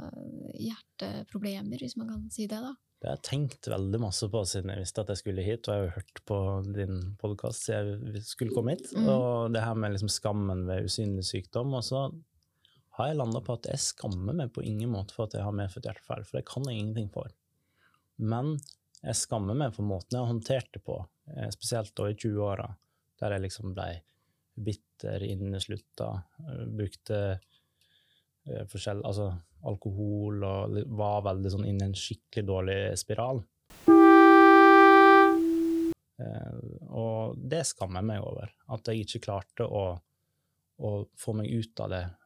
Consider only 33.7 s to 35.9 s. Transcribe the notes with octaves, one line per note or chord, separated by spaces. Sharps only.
E4 G4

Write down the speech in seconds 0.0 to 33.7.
hjerteproblemer, hvis man kan si det, da? Det har jeg tenkt veldig masse på siden jeg visste at jeg skulle hit, og jeg har jo hørt på din podkast siden jeg skulle komme hit. Mm. Og det her med liksom skammen ved usynlig sykdom. Og så har jeg landa på at jeg skammer meg på ingen måte for at jeg har medfødt hjertefeil, for det kan jeg ingenting for. Men jeg skammer meg for måten jeg har håndtert det på, eh, spesielt da i 20-åra, der jeg liksom ble bitter, inneslutta, eh, brukte forskjell, altså alkohol og var veldig sånn inne i en skikkelig dårlig spiral.